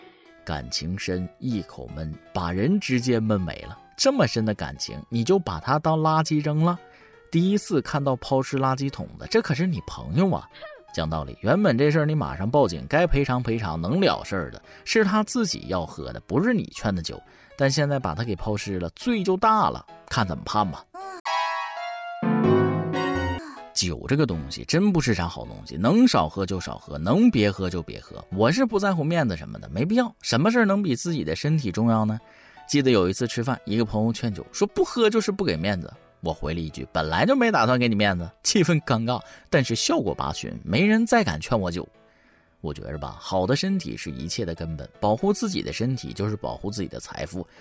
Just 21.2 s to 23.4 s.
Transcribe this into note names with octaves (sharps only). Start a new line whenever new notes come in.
E5 G5 G#5 A#5 B5 C#6
F5
D3 F3 A3 B3
G#2 D#3 E3 C4 F#4
C#4 F#4 C5 A#5
F2 F#5 A#5